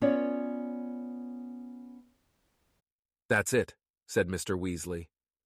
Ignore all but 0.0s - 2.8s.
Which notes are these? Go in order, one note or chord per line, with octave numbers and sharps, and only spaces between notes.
B3 C#4 F4 C#5 D5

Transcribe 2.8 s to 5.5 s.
That's it, said Mr. Weasley.